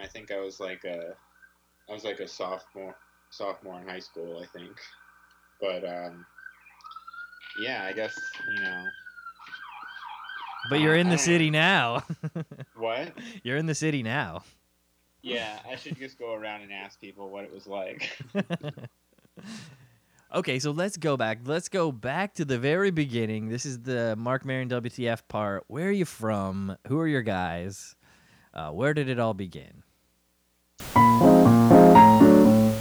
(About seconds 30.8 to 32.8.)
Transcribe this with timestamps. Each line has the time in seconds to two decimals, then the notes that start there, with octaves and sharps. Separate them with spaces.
30.96 A#2 B5
31.21 F3 G#3 C4 D#4
31.45 A#2
31.70 F3 G#3 C4 D#4
31.95 A2 A#5
32.20 F#3 A3 D4
32.45 A2